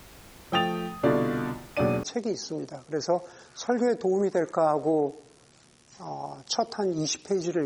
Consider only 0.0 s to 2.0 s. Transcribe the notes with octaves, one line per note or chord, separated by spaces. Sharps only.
F3 A3 G5 D#6 A6 F7
C2 B2 D3 F4 D5
E1 D#2 F#3 D4 D5 D#7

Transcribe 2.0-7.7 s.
책이 있습니다. 그래서 설교에 도움이 될까 하고 어, 첫한 20페이지를